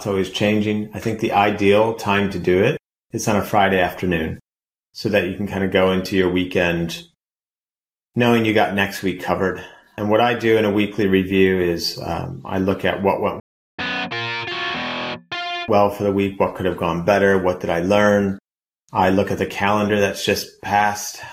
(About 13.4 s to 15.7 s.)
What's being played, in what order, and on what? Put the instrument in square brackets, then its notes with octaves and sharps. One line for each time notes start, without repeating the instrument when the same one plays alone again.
[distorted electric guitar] F#2 B3
F4 A#4
F#3 F4
E2 B2
F4 F5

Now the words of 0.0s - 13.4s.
It's always changing. I think the ideal time to do it is on a Friday afternoon so that you can kind of go into your weekend knowing you got next week covered. And what I do in a weekly review is um, I look at what went